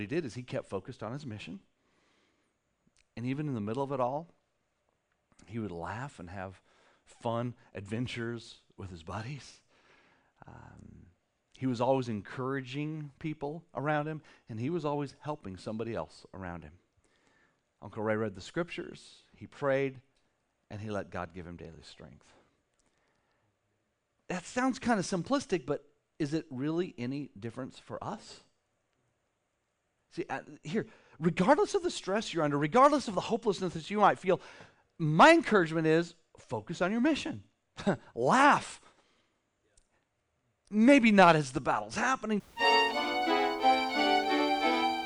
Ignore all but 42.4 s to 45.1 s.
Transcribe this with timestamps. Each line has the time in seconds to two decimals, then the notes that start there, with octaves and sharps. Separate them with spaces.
42.60 A#3 C#4 F#4 A4 A#5
42.93 B3 D4 F4 F#5
43.27 C4 E4 G#4
43.60 C4 E4 A4 G5
43.94 A3 D4 G4 F#5
44.27 D4 F#4 A4 G5
44.61 B3 E4 A4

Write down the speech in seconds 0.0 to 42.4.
he did is he kept focused on his mission. And even in the middle of it all, he would laugh and have fun adventures with his buddies. Um, he was always encouraging people around him, and he was always helping somebody else around him. Uncle Ray read the scriptures, he prayed, and he let God give him daily strength. That sounds kind of simplistic, but is it really any difference for us? See, uh, here, regardless of the stress you're under, regardless of the hopelessness that you might feel, my encouragement is focus on your mission. Laugh. Maybe not as the battle's happening,